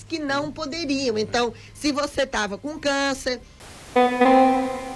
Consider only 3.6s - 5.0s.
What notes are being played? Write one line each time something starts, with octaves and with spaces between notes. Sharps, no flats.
B3
B3
C4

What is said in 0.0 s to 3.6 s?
que não poderiam. Então, se você estava com câncer,